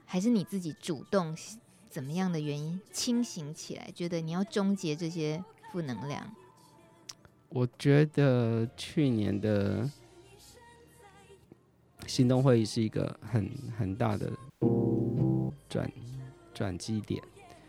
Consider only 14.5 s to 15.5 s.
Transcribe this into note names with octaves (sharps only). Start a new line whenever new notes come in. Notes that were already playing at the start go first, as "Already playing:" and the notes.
C2 A#2 G3 C4 E4 A#4
C2 C3 E3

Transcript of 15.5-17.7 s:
转转机点。